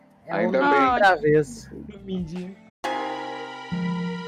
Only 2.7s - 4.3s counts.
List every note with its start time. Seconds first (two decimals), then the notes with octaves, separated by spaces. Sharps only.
2.84 C3 D#4 A#4 G#5 B5
3.72 F3 G#3